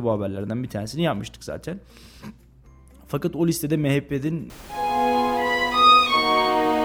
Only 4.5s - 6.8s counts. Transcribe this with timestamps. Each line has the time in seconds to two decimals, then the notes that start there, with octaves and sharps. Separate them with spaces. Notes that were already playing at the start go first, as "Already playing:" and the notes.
4.72 B3 F4 G#4 G#5
5.42 B5
5.76 D#6
6.11 A#3 D#4 F#4 C#6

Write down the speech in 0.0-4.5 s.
bu haberlerden bir tanesini yapmıştık zaten. Fakat o listede MHP'nin